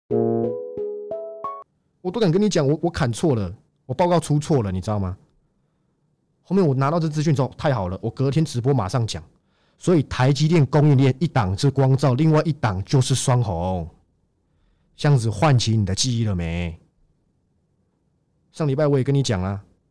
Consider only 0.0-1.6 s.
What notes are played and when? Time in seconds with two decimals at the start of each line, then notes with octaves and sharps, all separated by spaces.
0.11 A#2 G#4
0.44 B4
0.77 G#4
1.11 E5
1.44 C#6